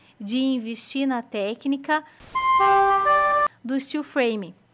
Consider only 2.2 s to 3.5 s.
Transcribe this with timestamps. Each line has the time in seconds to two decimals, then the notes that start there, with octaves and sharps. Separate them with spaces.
2.35 C6
2.60 G4
3.06 D5